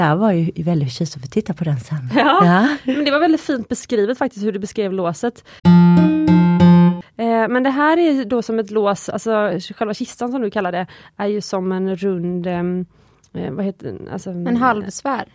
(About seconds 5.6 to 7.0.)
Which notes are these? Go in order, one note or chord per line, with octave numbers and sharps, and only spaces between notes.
F3
D#4
F3
F3